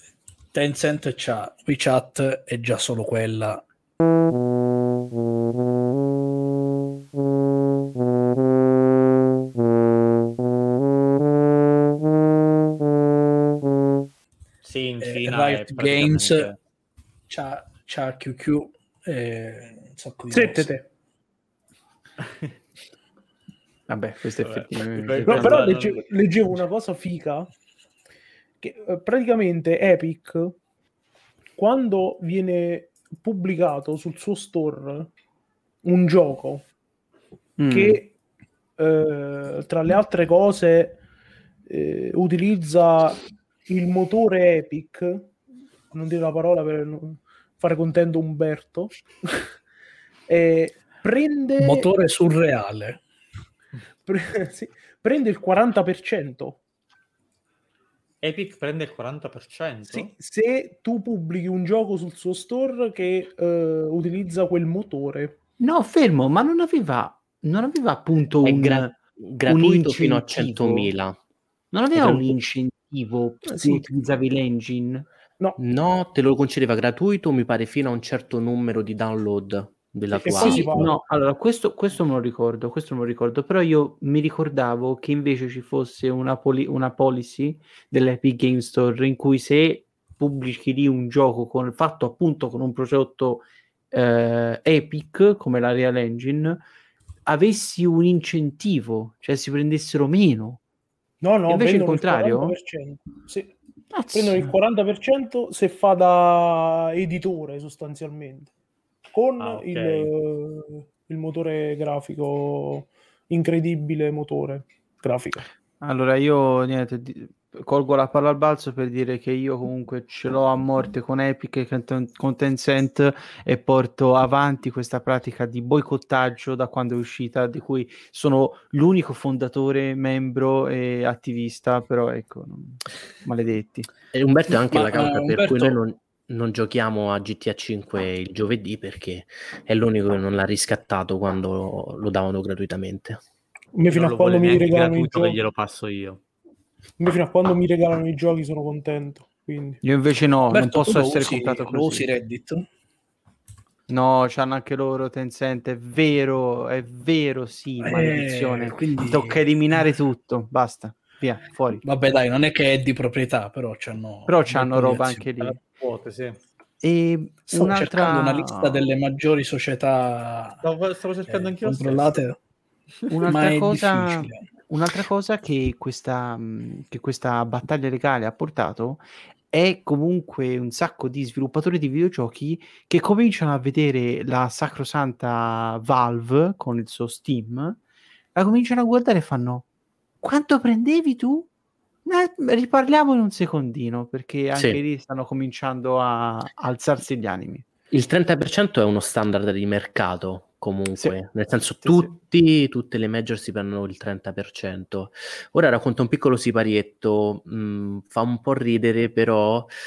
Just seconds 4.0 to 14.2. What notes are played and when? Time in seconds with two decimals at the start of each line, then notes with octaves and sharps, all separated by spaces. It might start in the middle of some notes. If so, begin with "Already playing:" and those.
Already playing: E3
4.32 B2
5.12 A#2
5.53 B2
5.93 C#3
7.15 C#3
7.96 B2
8.36 C3
9.57 A#2
10.39 B2
10.79 C#3
11.19 D3
12.01 D#3
12.81 D3
13.62 C#3